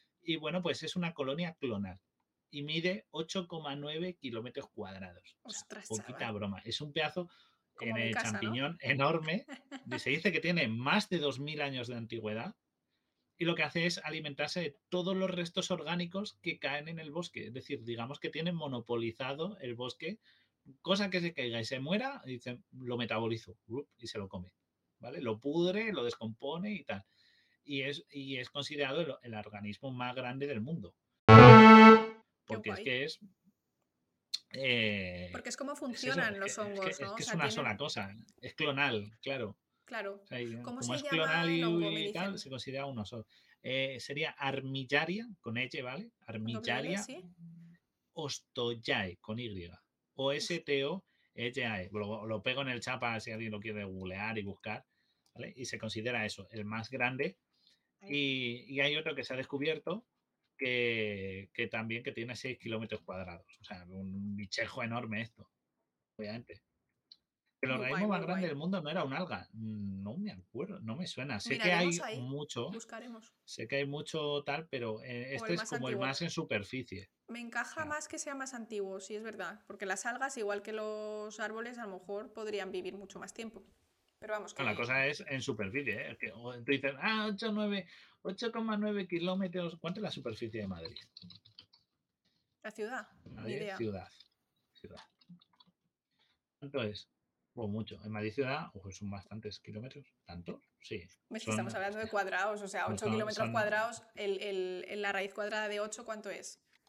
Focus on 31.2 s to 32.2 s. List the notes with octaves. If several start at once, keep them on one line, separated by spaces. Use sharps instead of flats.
A2
B2
A3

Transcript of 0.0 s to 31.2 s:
Y bueno, pues es una colonia clonal y mide 8,9 kilómetros cuadrados. Ostras, poquita broma. Es un pedazo en el champiñón enorme. Se dice que tiene más de 2.000 años de antigüedad y lo que hace es alimentarse de todos los restos orgánicos que caen en el bosque. Es decir, digamos que tiene monopolizado el bosque, cosa que se caiga y se muera, y dice, lo metabolizo y se lo come. ¿Vale? Lo pudre, lo descompone y tal. Y es, y es considerado el, organismo más grande del mundo.